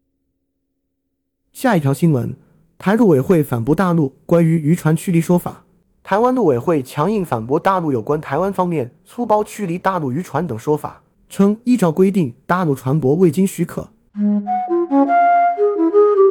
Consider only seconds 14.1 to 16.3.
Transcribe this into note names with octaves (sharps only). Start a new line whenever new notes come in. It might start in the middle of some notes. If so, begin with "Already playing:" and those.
G#3
F#5
F4
C#4
F5
G#4
E4
G#4
G4